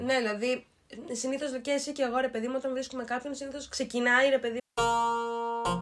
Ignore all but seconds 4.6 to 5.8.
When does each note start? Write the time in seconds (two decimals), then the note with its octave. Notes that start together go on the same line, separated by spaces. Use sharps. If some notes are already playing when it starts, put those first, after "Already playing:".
4.78 A#3
5.65 F3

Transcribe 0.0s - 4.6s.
Ναι, δηλαδή συνήθως και εσύ και εγώ ρε παιδί μου, όταν βρίσκουμε κάποιον, συνήθως ξεκινάει ρε παιδί